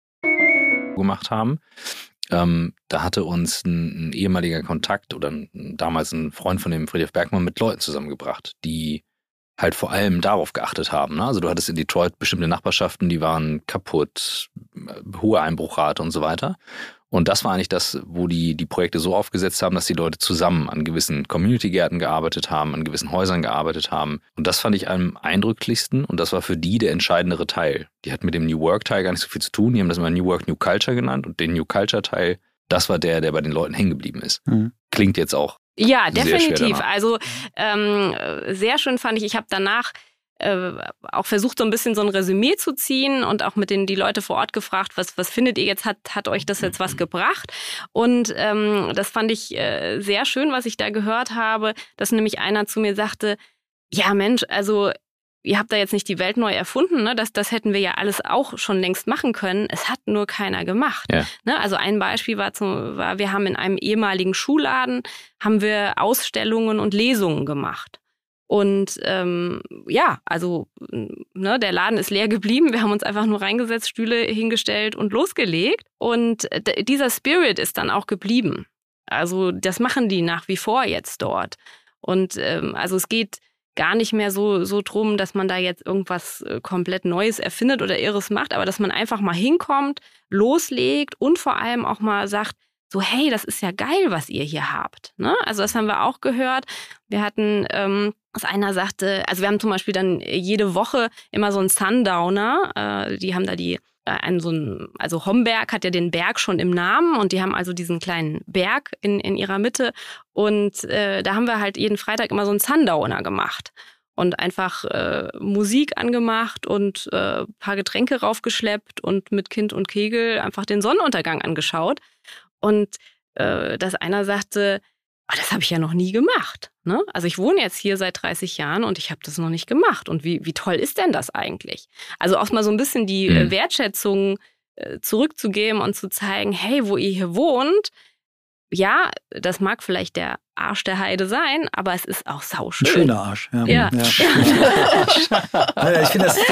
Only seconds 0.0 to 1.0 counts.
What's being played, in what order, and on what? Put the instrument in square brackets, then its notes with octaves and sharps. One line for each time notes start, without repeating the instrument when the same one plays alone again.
[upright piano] D#4 F4 [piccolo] C#7
[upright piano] D4 E4 [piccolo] C7
[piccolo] C#7
[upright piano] C#4 D#4
B3 C#4